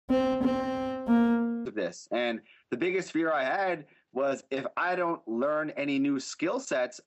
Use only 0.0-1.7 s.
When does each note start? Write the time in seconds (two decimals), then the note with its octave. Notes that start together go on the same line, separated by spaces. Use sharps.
0.10 C4
0.43 C4
1.08 A#3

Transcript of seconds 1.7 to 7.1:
of this. And the biggest fear I had was if I don't learn any new skill sets,